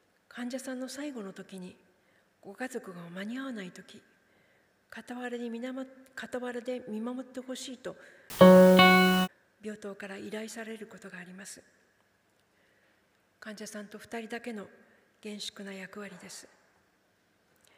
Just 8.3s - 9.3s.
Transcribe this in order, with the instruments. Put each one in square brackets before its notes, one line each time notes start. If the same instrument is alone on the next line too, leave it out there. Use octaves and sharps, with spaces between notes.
[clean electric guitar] F#3 [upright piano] C#5
[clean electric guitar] F#4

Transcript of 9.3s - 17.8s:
病棟から依頼されることがあります。患者さんと2人だけの 厳粛な役割です。